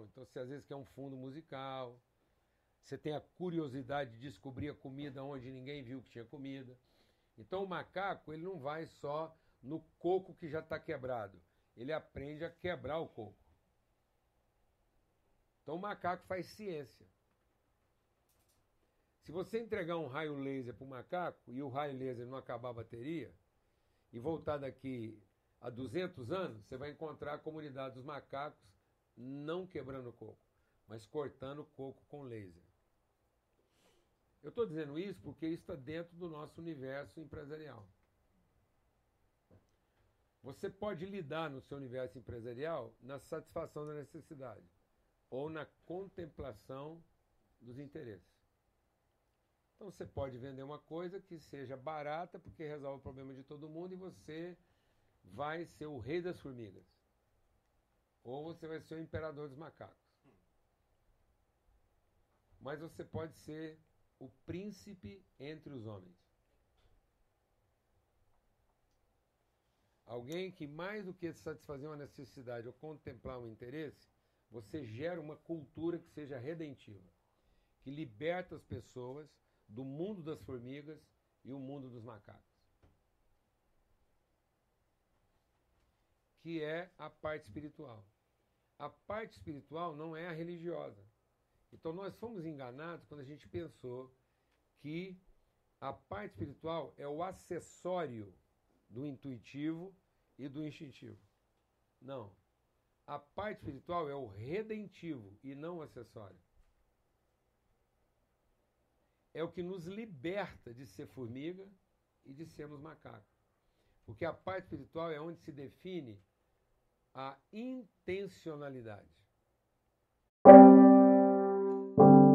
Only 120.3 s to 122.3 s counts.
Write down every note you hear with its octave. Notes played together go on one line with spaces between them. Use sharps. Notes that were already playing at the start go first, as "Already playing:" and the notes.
G3 C4 G4 D5
D3 G3 C4